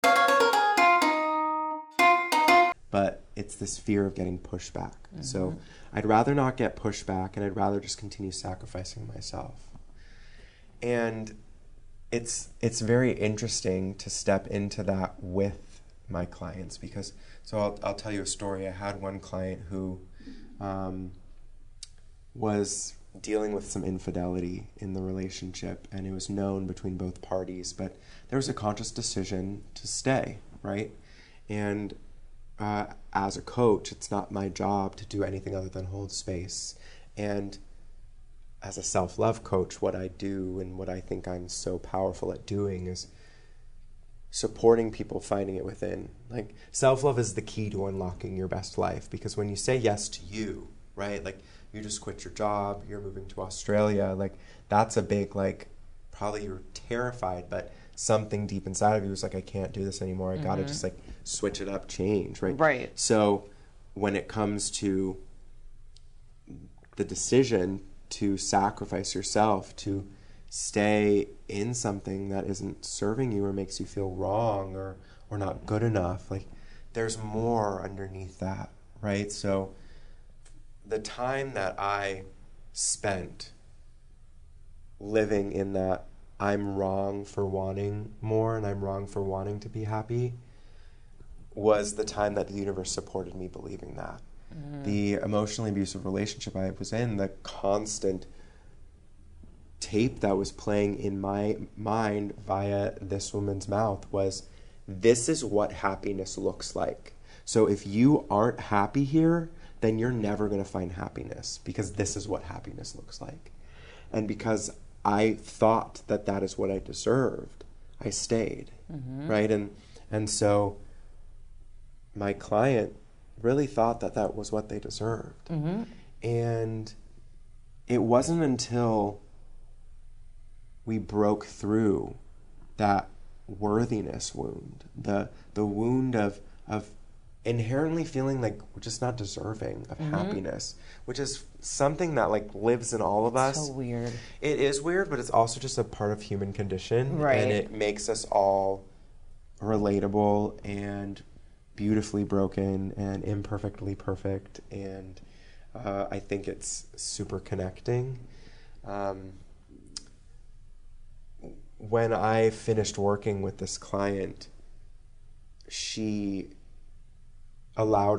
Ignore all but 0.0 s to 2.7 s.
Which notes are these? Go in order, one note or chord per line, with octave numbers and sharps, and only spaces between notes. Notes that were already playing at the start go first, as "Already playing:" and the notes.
C#5 F5
C#5 F5
C#5
A#4
G#4
F4
D#4
F4
D#4
F4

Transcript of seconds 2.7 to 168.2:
but it's this fear of getting pushback. So I'd rather not get pushback, and I'd rather just continue sacrificing myself. And it's it's very interesting to step into that with my clients because so I'll, I'll tell you a story. I had one client who um, was dealing with some infidelity in the relationship, and it was known between both parties. But there was a conscious decision to stay, right? And uh, as a coach, it's not my job to do anything other than hold space. And as a self love coach, what I do and what I think I'm so powerful at doing is supporting people finding it within. Like, self love is the key to unlocking your best life because when you say yes to you, right? Like, you just quit your job, you're moving to Australia, like, that's a big, like, probably you're terrified, but something deep inside of you is like, I can't do this anymore. I gotta mm-hmm. just, like, switch it up, change, right? Right. So, when it comes to the decision to sacrifice yourself to stay in something that isn't serving you or makes you feel wrong or or not good enough. Like there's more underneath that right? So the time that i spent living in that i'm wrong for wanting more and i'm wrong for wanting to be happy was the time that the universe supported me believing that the emotionally abusive relationship I was in, the constant tape that was playing in my mind via this woman's mouth was this is what happiness looks like. So if you aren't happy here, then you're never going to find happiness because this is what happiness looks like. And because I thought that that is what I deserved, I stayed. Mm-hmm. Right? And and so my client really thought that that was what they deserved. Mm-hmm. And it wasn't until we broke through that worthiness wound, the the wound of of inherently feeling like we're just not deserving of mm-hmm. happiness, which is something that like lives in all of us. So weird. It is weird, but it's also just a part of human condition, Right. and it makes us all relatable and beautifully broken and imperfectly perfect. And uh, I think it's super connecting. Um, when I finished working with this client, she allowed